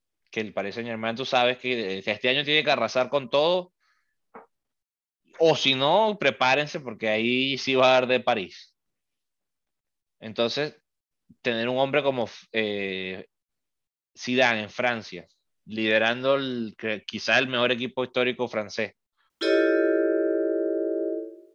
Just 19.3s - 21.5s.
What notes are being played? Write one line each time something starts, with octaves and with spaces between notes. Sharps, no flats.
E4 F4 G4 A4 C#5 D#5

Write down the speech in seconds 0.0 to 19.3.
que el Paris Saint Germain, tú sabes que este año tiene que arrasar con todo O si no, prepárense porque ahí sí va a dar de París. Entonces, tener un hombre como eh, Zidane en Francia, liderando el, quizá el mejor equipo histórico francés